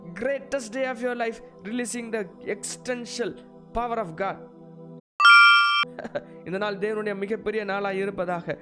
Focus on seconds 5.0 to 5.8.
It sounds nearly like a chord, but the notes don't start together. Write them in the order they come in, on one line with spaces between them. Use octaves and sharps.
D6 F6 D7